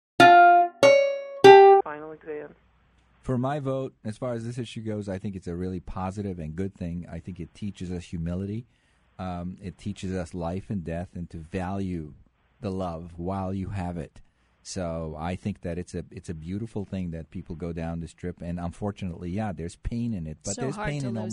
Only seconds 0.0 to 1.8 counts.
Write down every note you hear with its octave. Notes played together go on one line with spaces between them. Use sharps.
F4
C#5
G4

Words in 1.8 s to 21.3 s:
final exam. For my vote, as far as this issue goes, I think it's a really positive and good thing. I think it teaches us humility. Um, it teaches us life and death and to value the love while you have it. So I think that it's a it's a beautiful thing that people go down this trip. And unfortunately, yeah, there's pain in it, but So there's hard pain to in lose